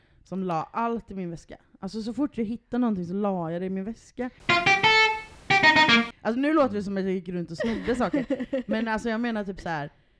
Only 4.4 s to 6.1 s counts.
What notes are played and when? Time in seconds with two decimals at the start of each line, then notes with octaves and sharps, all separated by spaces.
4.50 F4
4.67 G4
4.84 A4
5.51 G4
5.63 D#4
5.76 D#4
5.89 A#3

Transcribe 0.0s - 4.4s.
som la allt i min väska. Alltså så fort jag hittade någonting så la jag det i min väska.